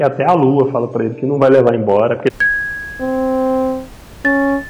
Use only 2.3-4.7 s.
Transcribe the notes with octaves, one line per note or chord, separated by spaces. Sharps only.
G#6
C4
C#4 A6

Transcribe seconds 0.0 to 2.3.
até a lua fala para ele que não vai levar embora porque